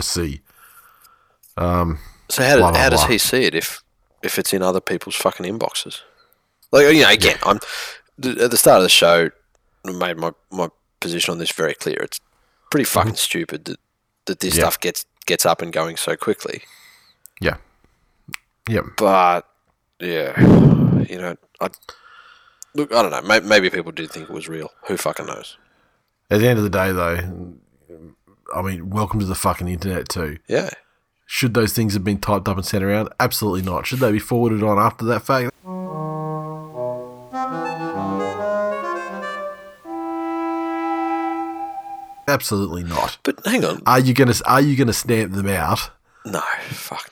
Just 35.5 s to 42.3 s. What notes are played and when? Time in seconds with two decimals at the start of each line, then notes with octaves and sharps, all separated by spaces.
35.64 F#3
35.88 D#3
36.74 B2
37.33 C4
37.51 E3
37.64 A5
37.78 E3
37.93 G2
38.19 G#4
38.38 G#3
38.71 C#5
38.83 F4
38.95 C5
39.09 G3
39.22 D5
39.86 E4 G5